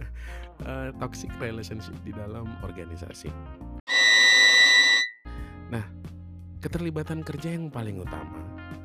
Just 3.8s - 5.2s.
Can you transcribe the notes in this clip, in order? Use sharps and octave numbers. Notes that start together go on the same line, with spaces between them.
A#6 B6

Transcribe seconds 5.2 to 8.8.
Nah, keterlibatan kerja yang paling utama